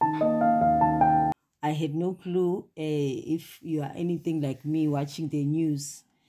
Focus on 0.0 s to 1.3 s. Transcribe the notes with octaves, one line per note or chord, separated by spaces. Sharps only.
D#3 A5
A#3 D#5
A#3 F5
D#2 F5
D#3 A5
D#3 G5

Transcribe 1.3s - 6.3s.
I had no clue uh, if you are anything like me watching the news,